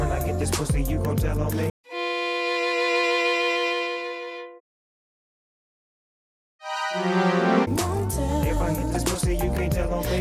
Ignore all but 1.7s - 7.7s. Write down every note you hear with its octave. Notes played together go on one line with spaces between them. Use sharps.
F4 B4
D#5 G5 A#5 B5 F#6
F3 F#3 G4
G3 A3 A#3 C4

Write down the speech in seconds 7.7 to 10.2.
Won't tell. If I hit this pussy, you can't tell on me.